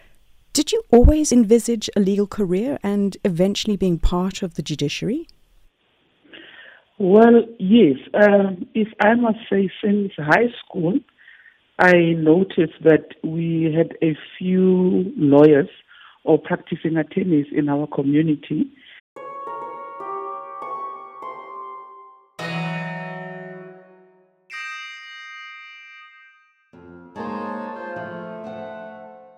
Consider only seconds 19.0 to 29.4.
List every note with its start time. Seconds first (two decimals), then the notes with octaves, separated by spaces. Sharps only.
19.16 C#5
19.47 A#4
19.61 C#5
20.00 G4
20.62 C#6
21.22 C6
22.39 E3 F#3 D#5
24.50 D#6 G6 A#6 C7 D7 E7
26.73 F2
27.16 G#3 A#3 D#4 C5 C#5 A5
27.75 F4 C5
27.96 F3 A3
28.44 C5 E5 F#5